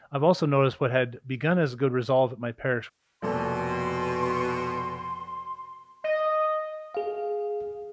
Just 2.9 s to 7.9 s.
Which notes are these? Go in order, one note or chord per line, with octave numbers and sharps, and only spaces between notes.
F1 B2 A#3 A4 C6
D#5
G#4 F5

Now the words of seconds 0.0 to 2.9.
I've also noticed what had begun as a good resolve at my parish.